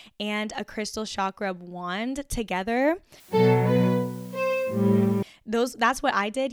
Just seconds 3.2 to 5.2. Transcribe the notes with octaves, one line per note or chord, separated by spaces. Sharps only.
B2 F#3 A4
B4
C5
A2 G3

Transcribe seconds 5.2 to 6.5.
Those that's what I did.